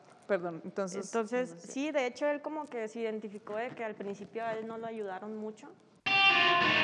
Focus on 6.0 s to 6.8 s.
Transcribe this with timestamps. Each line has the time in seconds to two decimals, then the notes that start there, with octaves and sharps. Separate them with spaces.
6.08 G4
6.30 F4 F#4
6.62 A3 D#4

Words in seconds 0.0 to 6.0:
Perdón, entonces... Entonces, sí, de hecho él como que se identificó de que al principio a él no lo ayudaron mucho